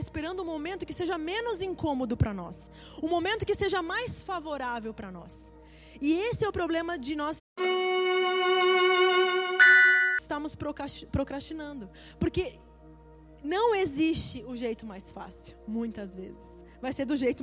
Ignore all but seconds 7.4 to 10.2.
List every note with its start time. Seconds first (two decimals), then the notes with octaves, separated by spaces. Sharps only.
7.58 F#4 F#5
9.60 F#6 A6 B6